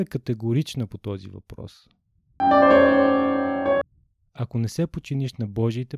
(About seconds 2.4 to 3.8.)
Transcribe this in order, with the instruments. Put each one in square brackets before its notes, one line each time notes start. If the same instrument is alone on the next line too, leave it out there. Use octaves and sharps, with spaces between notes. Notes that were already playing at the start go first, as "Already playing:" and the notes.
Already playing: [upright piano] F#2 G5
D5
C5
C#5
C#5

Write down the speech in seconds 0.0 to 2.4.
категорична по този въпрос.